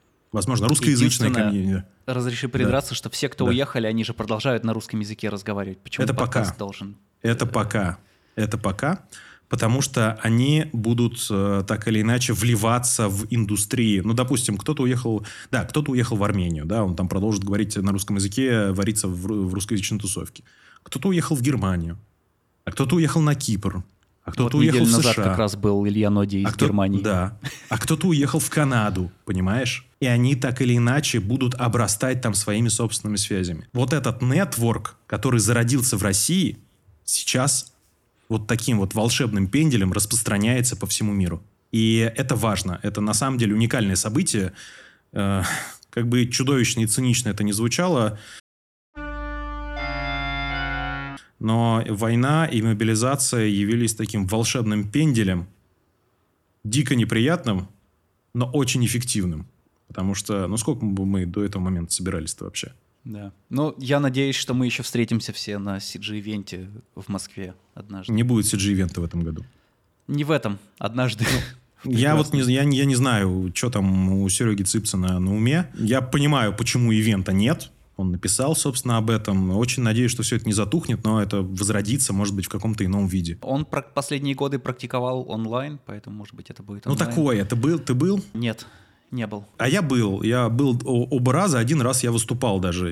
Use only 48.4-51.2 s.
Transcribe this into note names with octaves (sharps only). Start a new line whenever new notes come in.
G#1 D4
C#3 F5
F4 C5 F#5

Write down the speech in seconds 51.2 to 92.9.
но война и мобилизация явились таким волшебным пенделем, дико неприятным, но очень эффективным. Потому что, ну сколько бы мы до этого момента собирались-то вообще? Да. Ну, я надеюсь, что мы еще встретимся все на CG-ивенте в Москве однажды. Не будет CG-ивента в этом году. Не в этом, однажды. Я вот не, я, не- я не знаю, что там у Сереги Цыпсона на уме. Я понимаю, почему ивента нет. Он написал, собственно, об этом. Очень надеюсь, что все это не затухнет, но это возродится, может быть, в каком-то ином виде. Он про- последние годы практиковал онлайн, поэтому, может быть, это будет Ну, онлайн. такое. Это был, ты был? Нет, не был. А я был. Я был оба раза. Один раз я выступал даже.